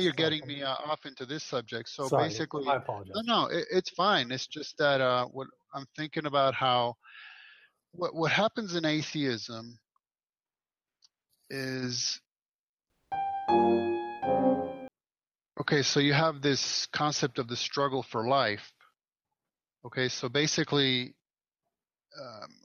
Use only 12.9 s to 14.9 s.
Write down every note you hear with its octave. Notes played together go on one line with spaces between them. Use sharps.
G5
G2 G3 A#3 F4 G#5
F2 C#3 G3 C4 G5